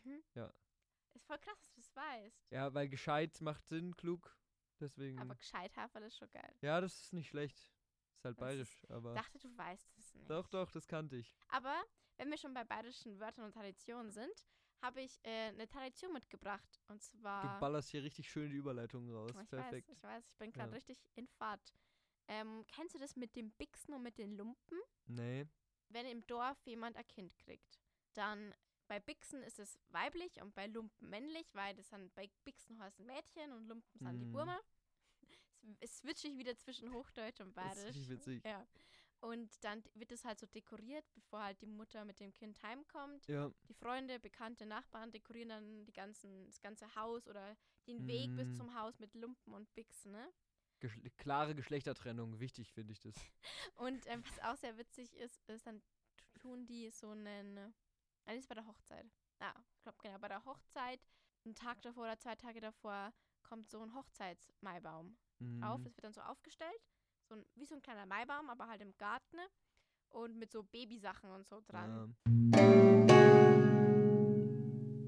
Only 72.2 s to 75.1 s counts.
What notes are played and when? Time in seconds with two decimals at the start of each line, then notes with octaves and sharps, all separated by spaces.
72.26 A#2
72.53 A2 G3 A3 D4
73.09 C#3 G#3 F#4 G#4 F#5